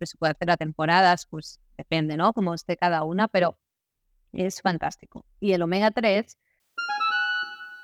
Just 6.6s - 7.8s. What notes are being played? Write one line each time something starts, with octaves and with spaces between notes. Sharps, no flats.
F6
G#5
E6
F#6